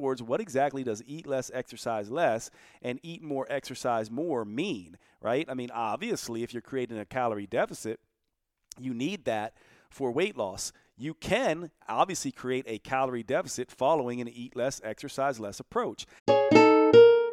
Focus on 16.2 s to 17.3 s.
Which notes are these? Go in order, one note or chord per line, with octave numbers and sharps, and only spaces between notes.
G#4 C#5
D#4 A4
A#4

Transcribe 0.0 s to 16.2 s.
words, what exactly does eat less, exercise less, and eat more, exercise more mean, right? I mean, obviously, if you're creating a calorie deficit, you need that for weight loss. You can obviously create a calorie deficit following an eat less, exercise less approach.